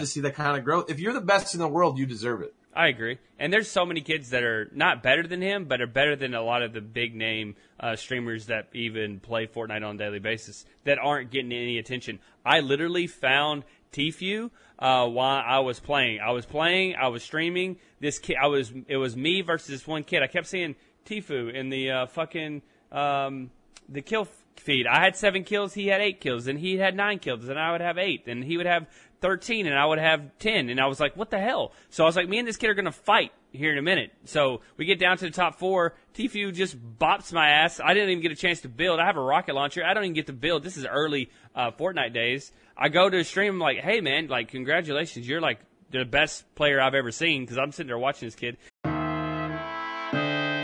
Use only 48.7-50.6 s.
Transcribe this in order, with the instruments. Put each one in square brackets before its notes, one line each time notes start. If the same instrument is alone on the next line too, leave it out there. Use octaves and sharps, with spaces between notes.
[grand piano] D#2 D#3 [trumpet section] F4 G#4 C5 E5
[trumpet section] A3 C4 E4
[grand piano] D3 [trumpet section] D#4 G#4 C5 E5 G5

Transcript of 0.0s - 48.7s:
to see that kind of growth. If you're the best in the world, you deserve it. I agree. And there's so many kids that are not better than him, but are better than a lot of the big name uh, streamers that even play Fortnite on a daily basis that aren't getting any attention. I literally found Tfue uh, while I was playing. I was playing. I was streaming. This kid. I was. It was me versus this one kid. I kept seeing Tfue in the uh, fucking um, the kill feed. I had seven kills. He had eight kills, and he had nine kills, and I would have eight, and he would have thirteen, and I would have ten, and I was like, what the hell? So I was like, me and this kid are gonna fight here in a minute. So we get down to the top four. Tfue just bops my ass. I didn't even get a chance to build. I have a rocket launcher. I don't even get to build. This is early uh, Fortnite days. I go to a stream. I'm like, hey man, like congratulations, you're like the best player I've ever seen because I'm sitting there watching this kid.